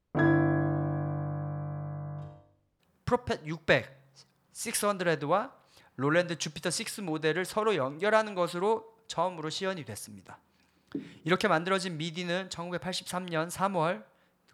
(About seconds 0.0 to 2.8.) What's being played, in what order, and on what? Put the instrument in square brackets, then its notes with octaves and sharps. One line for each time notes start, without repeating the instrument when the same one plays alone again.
[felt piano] G1 E4 G#6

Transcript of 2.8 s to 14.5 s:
Prophet 600 600와 롤랜드 주피터 6 모델을 서로 연결하는 것으로 처음으로 시연이 됐습니다. 이렇게 만들어진 미디는 1983년 3월